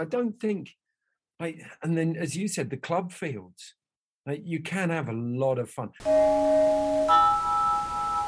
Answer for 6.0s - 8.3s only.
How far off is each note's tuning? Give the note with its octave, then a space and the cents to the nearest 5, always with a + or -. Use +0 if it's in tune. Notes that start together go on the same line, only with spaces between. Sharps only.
C#4 +40 D#5 +0 G#5 +5
G#5 -5 B5 -30 E6 +0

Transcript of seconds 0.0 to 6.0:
I don't think like and then as you said, the club fields. Like, you can have a lot of fun.